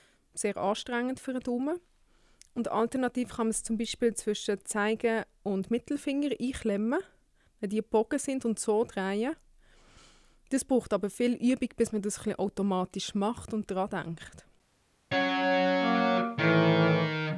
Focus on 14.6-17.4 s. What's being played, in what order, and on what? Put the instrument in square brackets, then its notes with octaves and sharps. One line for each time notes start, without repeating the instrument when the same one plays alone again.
[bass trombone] C#4 [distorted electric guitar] F#4 C#5
[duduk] A#3
[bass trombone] A2 [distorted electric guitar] D#3 [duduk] E3